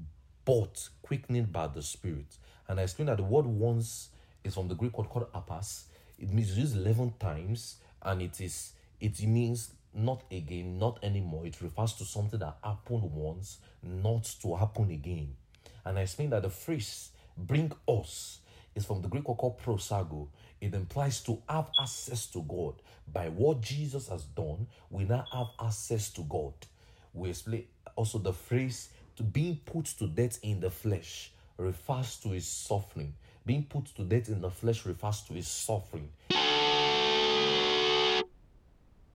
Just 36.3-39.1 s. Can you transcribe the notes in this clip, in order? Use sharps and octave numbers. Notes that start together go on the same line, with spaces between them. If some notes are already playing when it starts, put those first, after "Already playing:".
F#4 A4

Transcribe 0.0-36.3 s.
but quickened by the Spirit. And I explained that the word once is from the Greek word called apas. It means used eleven times, and it is it means not again, not anymore. It refers to something that happened once, not to happen again. And I explained that the phrase bring us is from the Greek word called prosago. It implies to have access to God. By what Jesus has done, we now have access to God. We explain also the phrase to being put to death in the flesh refers to his suffering. Being put to death in the flesh refers to his suffering.